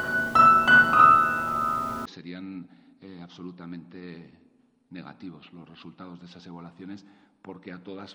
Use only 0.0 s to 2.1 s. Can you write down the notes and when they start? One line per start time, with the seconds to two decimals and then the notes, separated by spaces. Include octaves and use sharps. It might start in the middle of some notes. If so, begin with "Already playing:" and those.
Already playing: F#6
0.35 E6
0.68 F#6
0.93 D#6
0.99 E6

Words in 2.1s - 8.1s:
serían absolutamente negativos los resultados de esas evaluaciones porque a todas